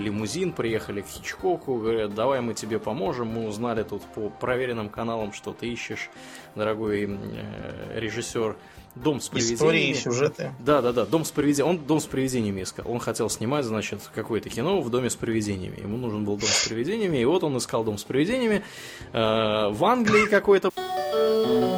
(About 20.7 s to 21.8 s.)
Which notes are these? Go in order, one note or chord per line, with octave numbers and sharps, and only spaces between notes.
F#4
D5
A3
A3
B2
F#3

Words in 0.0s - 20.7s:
лимузин, приехали к Хичкоку, говорят, давай мы тебе поможем. Мы узнали тут по проверенным каналам, что ты ищешь, дорогой э, режиссер. Дом с привидениями. Истории, сюжеты. Да, да, да. Дом с привидениями. Он дом с привидениями искал. Он хотел снимать, значит, какое-то кино в доме с привидениями. Ему нужен был дом с привидениями, и вот он искал дом с привидениями. Э, в Англии какой-то